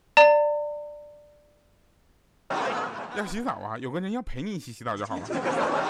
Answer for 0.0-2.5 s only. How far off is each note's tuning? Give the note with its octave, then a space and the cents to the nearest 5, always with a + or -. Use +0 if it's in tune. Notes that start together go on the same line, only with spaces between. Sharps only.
D5 +10 A#5 -40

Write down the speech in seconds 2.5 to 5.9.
要洗澡啊，有个人要陪你一起洗澡就好了。